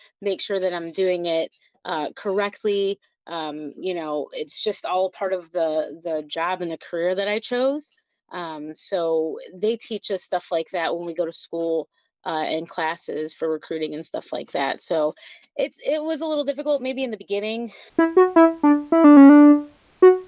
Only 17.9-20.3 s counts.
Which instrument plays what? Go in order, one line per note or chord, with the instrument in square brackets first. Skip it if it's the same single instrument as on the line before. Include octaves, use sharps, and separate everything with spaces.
[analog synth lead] E4
F#4
E4
D4
E4
D4
C#4
D4
F#4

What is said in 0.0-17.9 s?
make sure that I'm doing it uh, correctly. Um, you know, it's just all part of the the job and the career that I chose. Um, so they teach us stuff like that when we go to school uh, and classes for recruiting and stuff like that. So it's it was a little difficult maybe in the beginning,